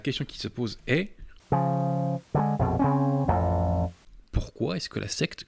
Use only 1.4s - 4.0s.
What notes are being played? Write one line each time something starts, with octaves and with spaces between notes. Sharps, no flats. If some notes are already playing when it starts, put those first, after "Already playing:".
C#3 F3
D3 F#3 G#3
A#1 F2 B2
C#3 C4 C#4
A1 F2